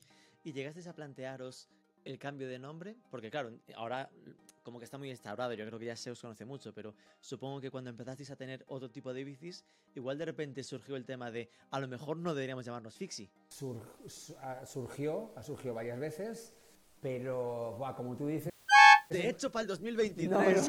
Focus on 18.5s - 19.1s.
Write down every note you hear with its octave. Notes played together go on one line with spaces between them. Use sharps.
G#5 A5 C#6 G6